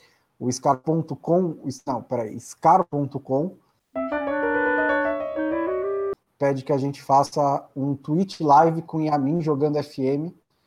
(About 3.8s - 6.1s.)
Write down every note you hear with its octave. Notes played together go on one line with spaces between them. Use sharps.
C4 E5
D4 D5
C#4
D4 C#5
A#4
B4
B4
D#5
C#5
E5
D#5
D#4 C#5
E4 D5
F#4 D#5
G4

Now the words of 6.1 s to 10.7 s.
pede que a gente faça um Twitch live com o Yamin jogando FM,